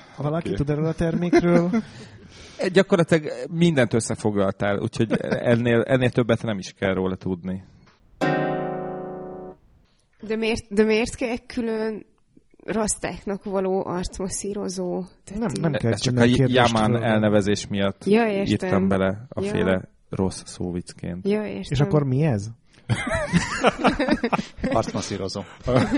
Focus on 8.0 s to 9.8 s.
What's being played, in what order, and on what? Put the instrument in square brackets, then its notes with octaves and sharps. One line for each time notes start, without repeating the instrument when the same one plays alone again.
[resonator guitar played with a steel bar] D3 D#3 F#3 G#3 C4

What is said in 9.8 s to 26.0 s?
De miért, de miért kell külön rasztáknak való arcmasszírozó? Tehát Nem, nem kell Ez csak a róla. elnevezés miatt Ja, értem. írtam bele a Ja. féle rossz szóvicként. Ja, értem. és akkor mi ez? Arcmasszírozó.